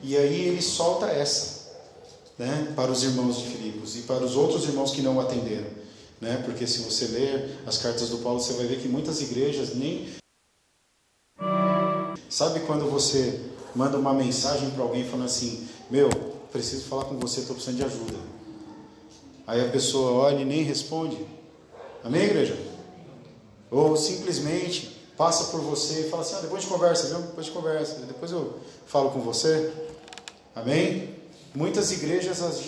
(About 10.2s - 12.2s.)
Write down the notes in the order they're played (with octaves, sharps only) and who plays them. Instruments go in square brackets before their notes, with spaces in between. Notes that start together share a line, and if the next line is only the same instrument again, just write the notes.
[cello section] D#3 F#3 E4 [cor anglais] D5